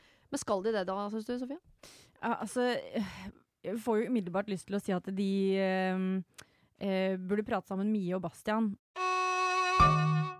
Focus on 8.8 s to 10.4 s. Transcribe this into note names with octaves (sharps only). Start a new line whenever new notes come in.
F#4
D#3 D6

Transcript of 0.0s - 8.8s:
Men skal de det da, syns du, Sofie? Ja, altså, jeg får jo umiddelbart lyst til å si at de eh, eh, burde prate sammen, Mie og Bastian.